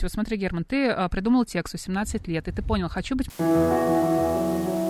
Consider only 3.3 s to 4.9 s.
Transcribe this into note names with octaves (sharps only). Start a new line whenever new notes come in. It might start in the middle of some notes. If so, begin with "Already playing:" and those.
E3
E4
E2
E3 F#4
E3
E3
E2
F#3
F#3
F#3 E4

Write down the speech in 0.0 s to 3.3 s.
Вот смотри, Герман, ты а, придумал текст в 17 лет, и ты понял, хочу быть